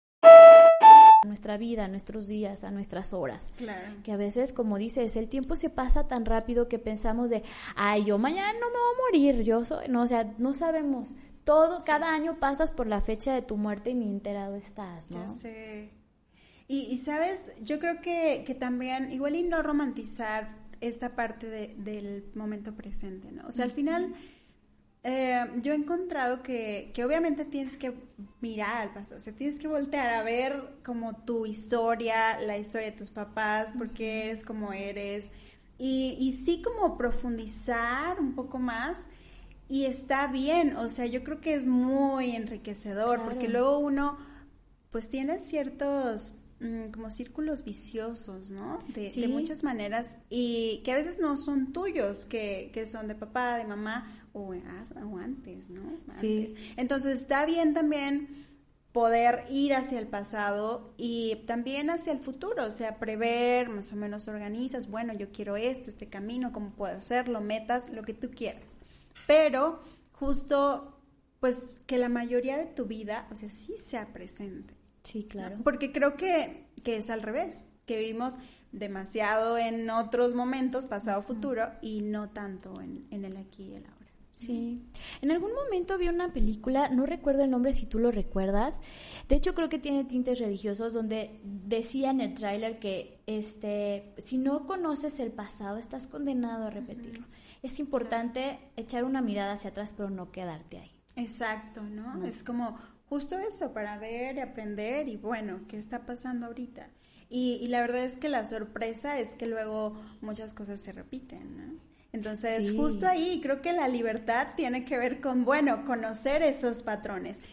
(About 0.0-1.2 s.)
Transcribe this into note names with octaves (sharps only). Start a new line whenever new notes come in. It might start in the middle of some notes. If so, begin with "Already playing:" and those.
E5
A5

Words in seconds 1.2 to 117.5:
nuestra vida, a nuestros días, a nuestras horas. Claro. Que a veces, como dices, el tiempo se pasa tan rápido que pensamos de, ay, yo mañana no me voy a morir, yo soy, no, o sea, no sabemos. Todo, cada año pasas por la fecha de tu muerte y ni enterado estás, Ya ¿no? sé. Y, y, sabes, yo creo que, que también, igual y no romantizar esta parte de- del momento presente, ¿no? O sea, al final, eh, yo he encontrado que, que obviamente tienes que mirar al pasado, o sea, tienes que voltear a ver como tu historia, la historia de tus papás, por qué eres como eres, y, y sí como profundizar un poco más. Y está bien, o sea, yo creo que es muy enriquecedor, Claro. porque luego uno pues tiene ciertos mm, como círculos viciosos, ¿no? De, Sí. de muchas maneras y que a veces no son tuyos, que, que son de papá, de mamá o, o antes, ¿no? Sí. Antes. Entonces está bien también poder ir hacia el pasado y también hacia el futuro, o sea, prever, más o menos organizas, bueno, yo quiero esto, este camino, cómo puedo hacerlo, metas, lo que tú quieras. Pero justo, pues que la mayoría de tu vida, o sea, sí sea presente. Sí, ¿no? claro. Porque creo que, que es al revés, que vivimos demasiado en otros momentos, pasado, futuro, y no tanto en, en el aquí y el ahora. Sí. En algún momento vi una película, no recuerdo el nombre si tú lo recuerdas. De hecho, creo que tiene tintes religiosos donde decía en el tráiler que este, si no conoces el pasado, estás condenado a repetirlo. Es importante echar una mirada hacia atrás, pero no quedarte ahí. Exacto, ¿no? Es como justo eso, para ver y aprender y bueno, ¿qué está pasando ahorita? Y, y la verdad es que la sorpresa es que luego muchas cosas se repiten, ¿no? Entonces, Sí. justo ahí creo que la libertad tiene que ver con, bueno, conocer esos patrones.